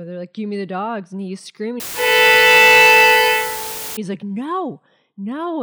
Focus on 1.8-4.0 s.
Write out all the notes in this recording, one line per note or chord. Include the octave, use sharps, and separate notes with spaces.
A4 B4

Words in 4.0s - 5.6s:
He's like no no.